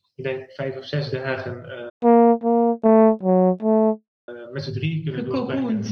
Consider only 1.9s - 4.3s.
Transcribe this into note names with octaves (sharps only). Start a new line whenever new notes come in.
A#3
A#3
A3
F#3
A3